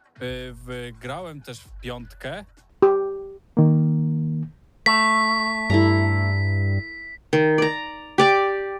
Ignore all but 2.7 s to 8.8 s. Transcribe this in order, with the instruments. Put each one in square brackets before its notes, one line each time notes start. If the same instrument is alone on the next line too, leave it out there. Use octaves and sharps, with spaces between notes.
[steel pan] G4
[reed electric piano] D#3 A#3
[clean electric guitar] A3 [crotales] B6
[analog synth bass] G2 [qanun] E4 A4 A#5
[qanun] D#3
D5 A#5
G4 D5 D6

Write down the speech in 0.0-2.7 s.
w, grałem też w piątkę,